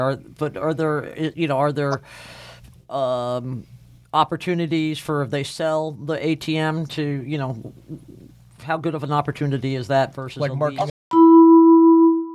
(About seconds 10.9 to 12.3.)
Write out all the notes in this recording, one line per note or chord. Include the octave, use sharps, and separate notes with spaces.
E4 B5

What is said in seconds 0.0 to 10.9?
Are but are there you know are there um, opportunities for if they sell the ATM to you know how good of an opportunity is that versus like a marking lease?